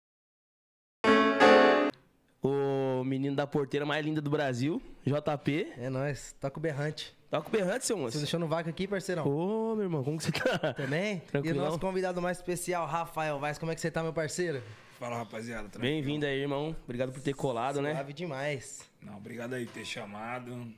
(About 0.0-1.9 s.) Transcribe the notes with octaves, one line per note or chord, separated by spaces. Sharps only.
A3 C#4
A3 C4 D4 F#4 G#4